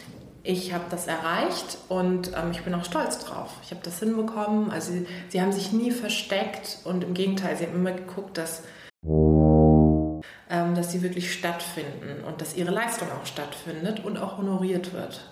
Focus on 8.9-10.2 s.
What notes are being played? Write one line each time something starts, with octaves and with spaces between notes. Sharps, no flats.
D#2